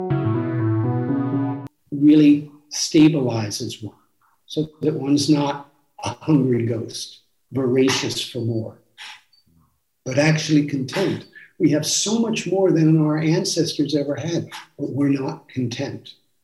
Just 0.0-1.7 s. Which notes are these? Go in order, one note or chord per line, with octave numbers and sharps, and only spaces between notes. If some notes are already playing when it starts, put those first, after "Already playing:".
Already playing: F#3
C#3 E4
A2
B2 E4
A2 E4
B2 B3
C#3
C#3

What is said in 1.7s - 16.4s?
really stabilizes one so that one's not a hungry ghost, voracious for more but actually content. We have so much more than our ancestors ever had, but we're not content.